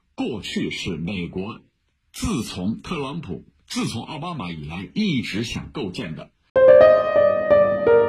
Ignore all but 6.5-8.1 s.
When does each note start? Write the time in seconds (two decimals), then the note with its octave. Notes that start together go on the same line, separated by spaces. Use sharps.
6.56 C5
6.68 D5
6.81 D#5
7.16 D5
7.51 D5
7.87 A#4